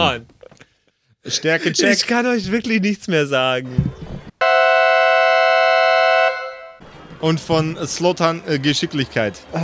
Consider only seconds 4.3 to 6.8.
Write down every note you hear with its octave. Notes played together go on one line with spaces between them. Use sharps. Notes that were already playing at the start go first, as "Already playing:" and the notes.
C5 E5 F#5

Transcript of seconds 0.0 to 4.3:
on. Stärke Ich Check kann euch wirklich nichts mehr sagen.